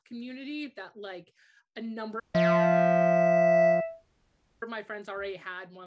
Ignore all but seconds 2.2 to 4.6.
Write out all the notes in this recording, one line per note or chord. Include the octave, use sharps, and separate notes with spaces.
F3 E5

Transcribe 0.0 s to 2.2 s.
community that like a number